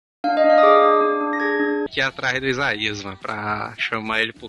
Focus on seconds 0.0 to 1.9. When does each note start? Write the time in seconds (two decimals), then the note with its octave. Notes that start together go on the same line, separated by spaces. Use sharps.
0.24 D4 F5
0.37 D#5
0.44 D4
0.50 F5
0.58 D#6
0.63 G#4 D6
0.82 D4
1.01 D4
1.21 D4
1.33 A#6
1.40 G#4 G#6
1.59 D4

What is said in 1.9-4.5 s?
que ir atrás do Isaías, mano, pra chamar ele pro